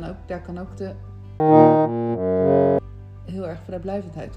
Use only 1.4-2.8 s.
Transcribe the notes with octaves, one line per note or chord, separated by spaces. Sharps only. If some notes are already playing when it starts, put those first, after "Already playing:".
Already playing: D#3
A#2 D#4
A#2
F#2
C#3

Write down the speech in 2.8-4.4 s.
heel erg vrijblijvendheid